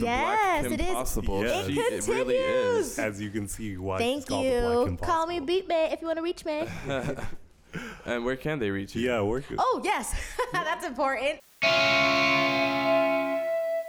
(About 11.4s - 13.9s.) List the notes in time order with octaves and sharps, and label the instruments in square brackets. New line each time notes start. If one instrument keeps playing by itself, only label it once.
[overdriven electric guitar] C#4 F4 [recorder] E5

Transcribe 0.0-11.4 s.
Yes, Black it is. Impossible. Yes. She- It it really is. As you can see, why it's Thank called the Black you. Call me Beat Me if you want to reach me. And where can they reach you? Yeah, we're Oh, yes. That's important.